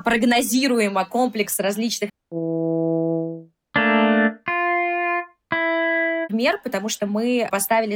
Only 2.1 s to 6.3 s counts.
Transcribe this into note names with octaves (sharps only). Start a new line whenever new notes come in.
E3
A3 A#3 D4
F4
E4